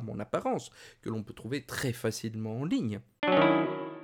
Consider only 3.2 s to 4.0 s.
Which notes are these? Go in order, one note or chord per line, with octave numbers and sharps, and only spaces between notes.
D#3 F#3 C#4 D4 E4